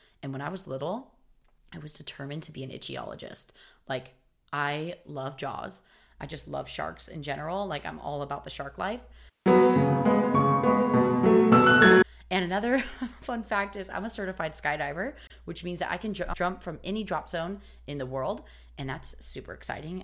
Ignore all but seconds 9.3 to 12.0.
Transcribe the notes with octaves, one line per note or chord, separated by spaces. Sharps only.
F#3 B3
C#3
G#3 B3
C#3 C#6
G#3 B3
B2
F#3 A3
B2 E6
F#6
F#3 A3 G#6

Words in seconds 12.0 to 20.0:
And another fun fact is I'm a certified skydiver, which means that I can jump from any drop zone in the world. And that's super exciting.